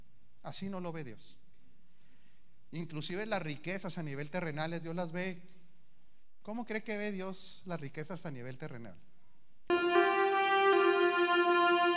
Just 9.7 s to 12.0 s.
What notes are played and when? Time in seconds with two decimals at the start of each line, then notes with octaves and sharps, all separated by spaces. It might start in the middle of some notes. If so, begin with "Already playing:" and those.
Already playing: F4
9.95 G4
10.35 G4
10.74 F4
11.52 F4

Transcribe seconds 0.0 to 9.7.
Así no lo ve Dios. Inclusive las riquezas a nivel terrenal, Dios las ve. ¿Cómo cree que ve Dios las riquezas a nivel terrenal?